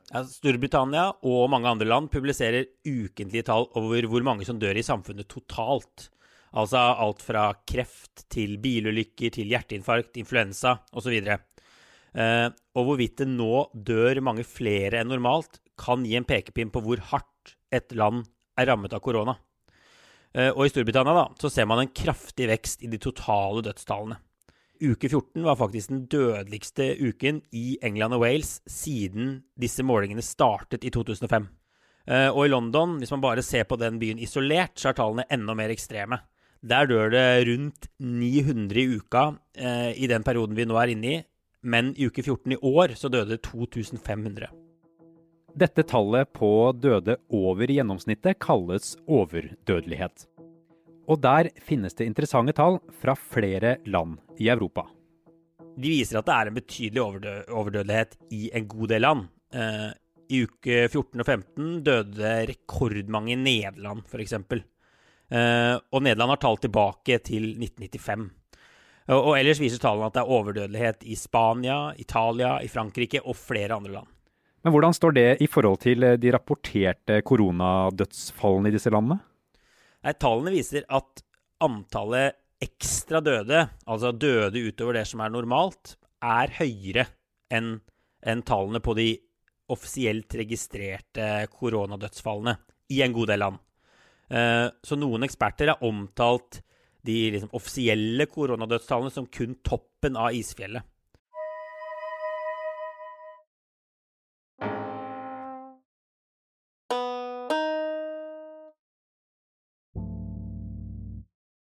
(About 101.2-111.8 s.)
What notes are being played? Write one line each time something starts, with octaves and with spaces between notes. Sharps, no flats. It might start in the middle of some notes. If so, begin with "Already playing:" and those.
D#5 B5
A1 G#2 C4
B3
D#4
B1 G2 F3 A3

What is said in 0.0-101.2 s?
Storbritannia og mange andre land publiserer ukentlige tall over hvor mange som dør i samfunnet totalt. Altså alt fra kreft til bilulykker til hjerteinfarkt, influensa osv. Og, og hvorvidt det nå dør mange flere enn normalt, kan gi en pekepinn på hvor hardt et land er rammet av korona. Eh, og i Storbritannia da, så ser man en kraftig vekst i de totale dødstallene. Uke 14 var faktisk den dødeligste uken i England og Wales siden disse målingene startet i 2005. Eh, og i London, hvis man bare ser på den byen isolert, så er tallene enda mer ekstreme. Der dør det rundt 900 i uka eh, i den perioden vi nå er inne i, men i uke 14 i år så døde det 2500. Dette tallet på døde over gjennomsnittet kalles overdødelighet. Og der finnes det interessante tall fra flere land i Europa. De viser at det er en betydelig overdø overdødelighet i en god del land. Eh, I uke 14 og 15 døde rekordmange i Nederland, f.eks. Eh, og Nederland har tall tilbake til 1995. Og, og ellers viser tallene at det er overdødelighet i Spania, Italia, i Frankrike og flere andre land. Men hvordan står det i forhold til de rapporterte koronadødsfallene i disse landene? Tallene viser at antallet ekstra døde, altså døde utover det som er normalt, er høyere enn en tallene på de offisielt registrerte koronadødsfallene i en god del land. Eh, Så noen eksperter har omtalt de liksom offisielle koronadødstallene som kun toppen av isfjellet.